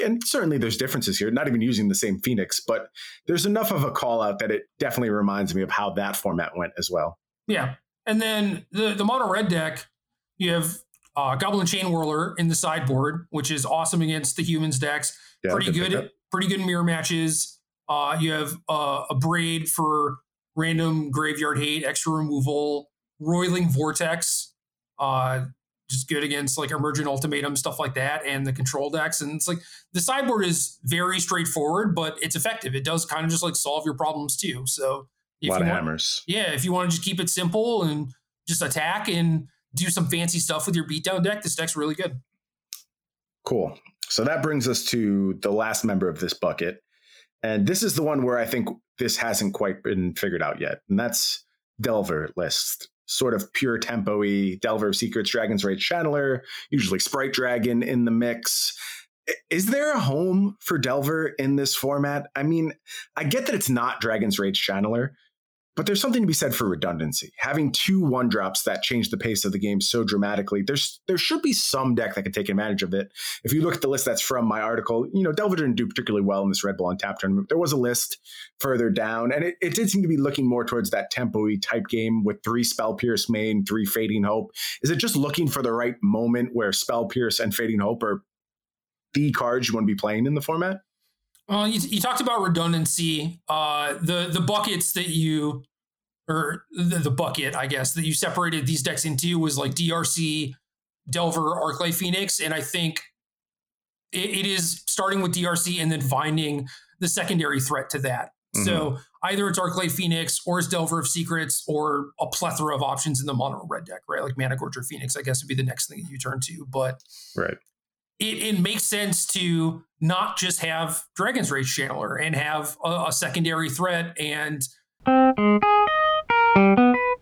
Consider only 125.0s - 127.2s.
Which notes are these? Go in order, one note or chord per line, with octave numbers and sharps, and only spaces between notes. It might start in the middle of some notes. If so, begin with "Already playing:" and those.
C4
G#3
G#4
D#5
A#4
G3
B3
B4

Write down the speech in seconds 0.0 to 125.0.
And certainly there's differences here, not even using the same Phoenix, but there's enough of a call out that it definitely reminds me of how that format went as well. Yeah. And then the the mono red deck, you have uh, Goblin Chainwhirler in the sideboard, which is awesome against the humans decks. Yeah, pretty good, pretty good mirror matches. Uh, you have uh, braid for random graveyard hate, extra removal, roiling vortex, uh, just good against like emergent ultimatum stuff like that, and the control decks. And it's like the sideboard is very straightforward, but it's effective. It does kind of just like solve your problems too. So if a lot of want, hammers. Yeah, if you want to just keep it simple and just attack and do some fancy stuff with your beatdown deck, this deck's really good. Cool. So that brings us to the last member of this bucket. And this is the one where I think this hasn't quite been figured out yet. And that's Delver list. Sort of pure tempo y Delver of Secrets, Dragon's Rage Channeler, usually Sprite Dragon in the mix. Is there a home for Delver in this format? I mean, I get that it's not Dragon's Rage Channeler, but there's something to be said for redundancy. Having two one drops that change the pace of the game so dramatically, there's there should be some deck that can take advantage of it. If you look at the list that's from my article, you know, Delver didn't do particularly well in this Red Bull tap tournament. There was a list further down, and it, it did seem to be looking more towards that tempo type game with three Spell Pierce main, three Fading Hope. Is it just looking for the right moment where Spell Pierce and Fading Hope are the cards you want to be playing in the format? Well, you, you talked about redundancy. Uh, the the buckets that you, or the, the, bucket, I guess, that you separated these decks into was like DRC, Delver, Arclight Phoenix, and I think it, it is starting with DRC and then finding the secondary threat to that. Mm-hmm. So either it's Arclight Phoenix or it's Delver of Secrets or a plethora of options in the mono red deck, right? Like Mana Managorger Phoenix, I guess would be the next thing that you turn to. But right it, it, makes sense to not just have Dragon's Rage Channeler and have a, a, secondary threat. And